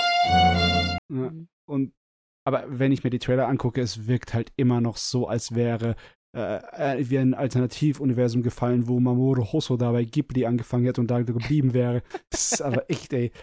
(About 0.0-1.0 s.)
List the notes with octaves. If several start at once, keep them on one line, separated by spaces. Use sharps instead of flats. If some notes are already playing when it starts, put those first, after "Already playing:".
Already playing: F5
F2 D3 F#3 A#3 F#5
F5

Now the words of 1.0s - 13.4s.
Ja. Und aber wenn ich mir die Trailer angucke, es wirkt halt immer noch so, als wäre äh, äh wie ein Alternativuniversum gefallen, wo Mamoru Hosoda bei Ghibli angefangen hätte und da geblieben wäre. Das ist aber echt, ey.